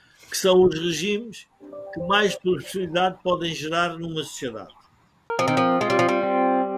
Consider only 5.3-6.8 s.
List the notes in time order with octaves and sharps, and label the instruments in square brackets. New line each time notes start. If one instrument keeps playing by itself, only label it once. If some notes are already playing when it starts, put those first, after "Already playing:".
Already playing: [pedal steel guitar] A#4
[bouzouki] F3 [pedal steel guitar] C4
[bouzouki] D#3
F3
[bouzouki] G#3 [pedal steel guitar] F4
[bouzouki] G3
F3
G3
[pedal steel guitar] C4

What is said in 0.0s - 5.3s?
que são os regimes que mais prosperidade podem gerar numa sociedade.